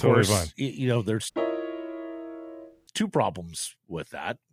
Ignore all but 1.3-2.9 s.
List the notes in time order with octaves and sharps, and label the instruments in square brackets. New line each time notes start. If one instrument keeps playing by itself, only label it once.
[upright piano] E4 F4 A#4 C#5 D#5 E5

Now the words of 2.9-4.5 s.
two problems with that.